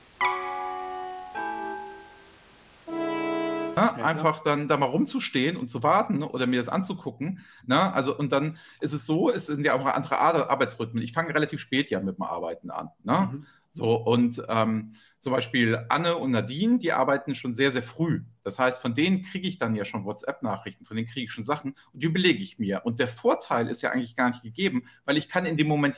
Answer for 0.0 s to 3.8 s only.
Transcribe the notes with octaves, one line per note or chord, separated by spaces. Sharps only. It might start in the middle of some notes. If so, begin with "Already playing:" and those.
C#4 F#4 G#5 B5 C#6 D6
A3 E4 G4 G#5 A5 G6
D3 G#3 E4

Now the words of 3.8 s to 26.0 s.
Ja, einfach dann da mal rumzustehen und zu warten ne? oder mir das anzugucken. Ne? Also, und dann ist es so, es sind ja auch andere Arbeitsrhythmen. Ich fange relativ spät ja mit dem Arbeiten an. Ne? Mhm. So, und ähm, zum Beispiel Anne und Nadine, die arbeiten schon sehr, sehr früh. Das heißt, von denen kriege ich dann ja schon WhatsApp-Nachrichten, von denen kriege ich schon Sachen und die überlege ich mir. Und der Vorteil ist ja eigentlich gar nicht gegeben, weil ich kann in dem Moment